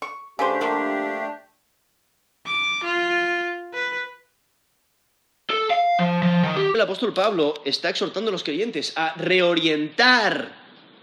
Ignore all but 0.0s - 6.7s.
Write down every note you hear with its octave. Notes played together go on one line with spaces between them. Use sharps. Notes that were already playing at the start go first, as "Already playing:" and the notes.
C#6
C#3 A3 D4 G4 B4 C5
D3 F3 A#3 E5
D6
F4
B4
A4
F5
F3
F3
D#3
G4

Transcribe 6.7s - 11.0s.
el apóstol Pablo está exhortando a los creyentes a reorientar,